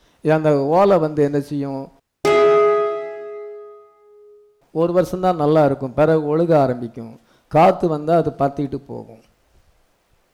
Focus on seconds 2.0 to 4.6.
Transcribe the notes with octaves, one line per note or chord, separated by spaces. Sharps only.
G#4 E5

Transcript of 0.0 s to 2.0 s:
அந்த ஓலை வந்து என்ன செய்யும்?